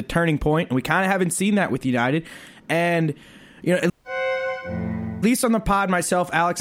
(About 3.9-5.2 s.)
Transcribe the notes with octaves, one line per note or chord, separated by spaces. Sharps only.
C5 F#5
F2 A2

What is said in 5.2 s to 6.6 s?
least on the pod, myself, Alex,